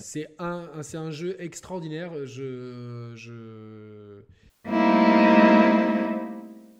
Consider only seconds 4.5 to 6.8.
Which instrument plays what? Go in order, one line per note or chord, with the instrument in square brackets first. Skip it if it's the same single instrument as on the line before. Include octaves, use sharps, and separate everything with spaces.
[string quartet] G3 A3 A#3 C4 D#4 E4